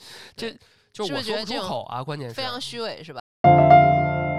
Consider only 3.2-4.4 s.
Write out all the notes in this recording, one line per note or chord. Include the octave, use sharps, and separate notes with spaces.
F2 D3 F3 F5
E5
F5